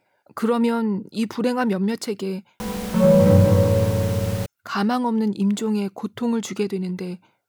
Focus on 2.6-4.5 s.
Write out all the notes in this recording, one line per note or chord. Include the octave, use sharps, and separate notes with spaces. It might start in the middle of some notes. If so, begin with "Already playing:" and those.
Already playing: G3 A3 B3
F#3 A3
E3 G3
F#2 A2
G2 B2
F#2 A2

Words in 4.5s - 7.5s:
가망 없는 임종의 고통을 주게 되는데